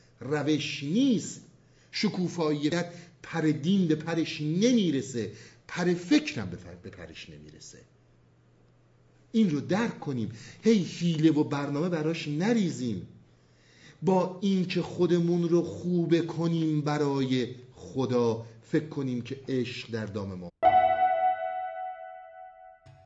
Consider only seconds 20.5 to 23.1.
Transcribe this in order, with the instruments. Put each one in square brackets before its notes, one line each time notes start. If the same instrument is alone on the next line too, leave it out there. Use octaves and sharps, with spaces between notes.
[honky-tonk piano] E5 F#5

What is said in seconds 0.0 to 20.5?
روش نیست. شکوفاییت پر دین به پرش نمی‌رسه پر فکرم به پرش نمی‌رسه. این رو درک کنیم. هی حیله و برنامه براش نریزیم. با اینکه خودمون رو خوبه کنیم برای خدا فکر کنیم که عشق در دام ما